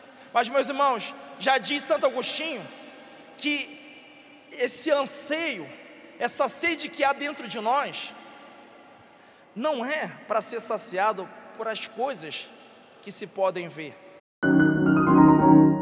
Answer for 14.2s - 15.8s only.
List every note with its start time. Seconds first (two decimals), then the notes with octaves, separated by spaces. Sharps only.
14.43 D#3 F#3 C#4 F#6
14.60 F#6
14.75 D#3 F#3 C#4
14.86 F6
14.97 D#6
15.07 D#3 F#3 C#4 C6
15.18 A#5
15.28 A#5
15.39 D#3 F#3 C#4